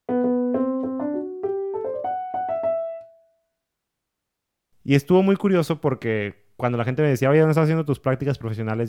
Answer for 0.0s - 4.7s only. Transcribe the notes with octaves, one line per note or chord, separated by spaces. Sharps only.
B3
B3
C4
C4
D4
F#4
G4
A4
C5
D5
F#5
F#5
E5
E5